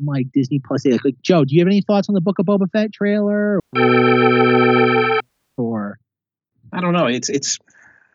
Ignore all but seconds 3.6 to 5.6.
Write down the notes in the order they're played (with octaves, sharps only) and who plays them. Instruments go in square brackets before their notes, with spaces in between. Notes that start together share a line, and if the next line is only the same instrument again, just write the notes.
[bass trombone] B2 [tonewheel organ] A4 G5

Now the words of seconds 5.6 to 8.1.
or? I don't know. It's it's.